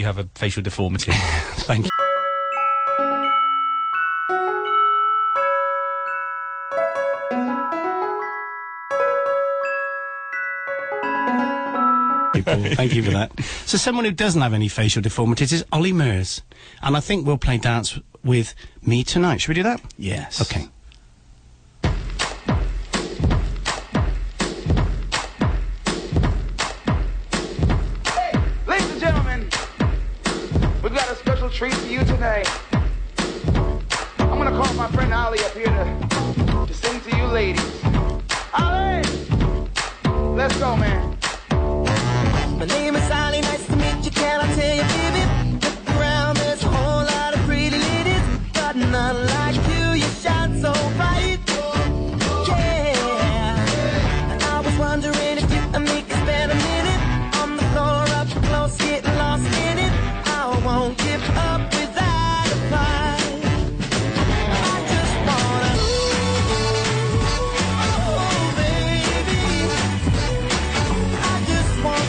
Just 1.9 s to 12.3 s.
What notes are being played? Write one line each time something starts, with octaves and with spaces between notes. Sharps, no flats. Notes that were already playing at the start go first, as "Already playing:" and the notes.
Already playing: C#6 E6 G#6 B6 F#7
C#5
C#5
G#5 E6 C#7 E7
C#5
C#4
C#4
E6 C#7 F#7
C#6 F#6 E7
F#4
G#4
E6 C#7 F#7
C#5 B5 G#6 C#7 E7
F#6 C#7 E7
C#5
E5 G#5 B5 G#6 E7
C#5
C#5
B3
C#4 G#5 B5 E6 G#6
E4
F#4
G#4
C#6 G#6 B6
C#5 G#5 E6 G#6
B4
C#5
C#5
C#6 G#6 E7
F#6 B6 E7
C#5
C#5
G#4
C#4 B5 G#6 E7
C#4
B3
C#4
C#4
B3 G#5 C#6 E6
C#4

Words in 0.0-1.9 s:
have a facial deformity. Thank